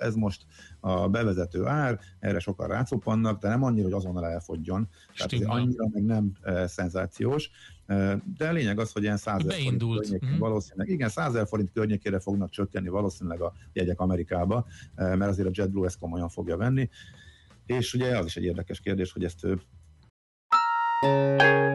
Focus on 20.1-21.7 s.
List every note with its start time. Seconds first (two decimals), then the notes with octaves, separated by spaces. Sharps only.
20.52 A#5 E6 F6
21.03 C#3 A5
21.40 G#4 A#4 C#5 G5 G#5